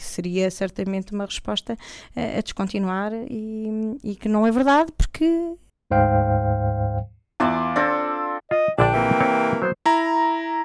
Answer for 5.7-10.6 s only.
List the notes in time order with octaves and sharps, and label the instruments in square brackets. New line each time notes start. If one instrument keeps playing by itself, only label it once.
[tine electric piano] D2 G#2 C5 F5 G5
[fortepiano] E2 [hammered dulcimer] F4 D5 G#5
[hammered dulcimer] C4 A4 [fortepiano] D4
[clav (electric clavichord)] F4 [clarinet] D#5
[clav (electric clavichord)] A#1 D3 D5 [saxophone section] D4 [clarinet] G5
[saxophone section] C3 E3 A#3
[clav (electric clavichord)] C4 C#5
[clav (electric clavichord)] F#3 B3 [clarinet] C5
[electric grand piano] E4 A#5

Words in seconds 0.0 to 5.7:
seria certamente uma resposta a, a descontinuar e, e que não é verdade porque